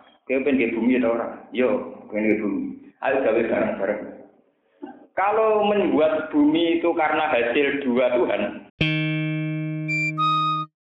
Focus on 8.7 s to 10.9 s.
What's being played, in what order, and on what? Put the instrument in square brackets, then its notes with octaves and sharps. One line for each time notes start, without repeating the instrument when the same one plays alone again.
[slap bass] D#3
[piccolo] D7
D#6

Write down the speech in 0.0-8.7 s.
kau pengen bumi atau orang? Yo, pengen bumi. Ayo gawe bareng-bareng. Kalau membuat bumi itu karena hasil dua Tuhan,